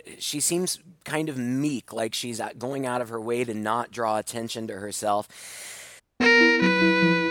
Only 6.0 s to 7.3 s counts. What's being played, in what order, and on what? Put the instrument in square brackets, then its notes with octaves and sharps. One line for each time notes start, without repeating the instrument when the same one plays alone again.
[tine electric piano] B3 [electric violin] A#4
[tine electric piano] E4
[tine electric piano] F#3 [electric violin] B4
[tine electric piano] E4
F3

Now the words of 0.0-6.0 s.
she seems kind of meek, like she's going out of her way to not draw attention to herself.